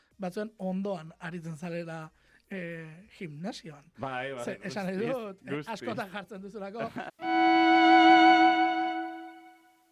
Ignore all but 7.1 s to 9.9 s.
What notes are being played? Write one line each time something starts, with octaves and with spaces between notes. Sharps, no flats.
E4 F#5